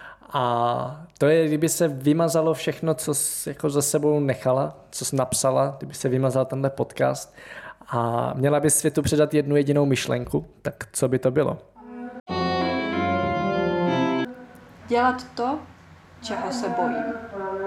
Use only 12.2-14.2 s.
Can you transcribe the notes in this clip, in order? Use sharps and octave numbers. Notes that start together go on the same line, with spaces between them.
F2 F#4
F2
C4 E4
G#3
F#2 F4
F#3
D#2
G3
F3
F3
C3 E4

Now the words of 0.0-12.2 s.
A to je, kdyby se vymazalo všechno, co jsi jako za sebou nechala, co jsi napsala, kdyby se vymazal tenhle podcast a měla by světu předat jednu jedinou myšlenku, tak co by to bylo?